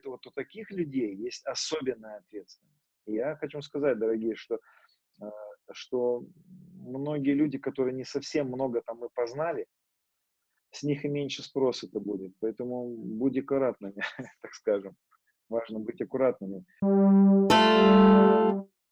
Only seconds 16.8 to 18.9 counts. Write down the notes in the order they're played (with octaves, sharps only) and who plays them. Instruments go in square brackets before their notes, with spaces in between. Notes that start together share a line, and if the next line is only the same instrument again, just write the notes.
[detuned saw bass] G3
[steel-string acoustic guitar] A3 F4 A4